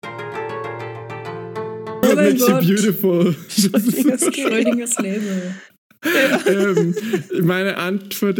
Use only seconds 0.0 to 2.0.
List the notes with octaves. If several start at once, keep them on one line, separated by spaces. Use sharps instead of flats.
A#2 A#4 C5
G#4 A#4
A#2 G4 A4
B4 C#5
A#2 A#4 C5
G4 A4
A#2
G4 A4
F3 A4 B4
A3
A3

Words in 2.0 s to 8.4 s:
Oh what mein makes you Gott. beautiful. Schrödingers. Schrödingers Leben. ähm, meine Antwort